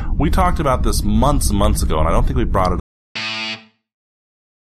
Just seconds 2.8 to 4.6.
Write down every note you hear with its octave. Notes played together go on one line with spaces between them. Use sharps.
A2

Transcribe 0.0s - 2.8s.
We talked about this months and months ago, and I don't think we brought it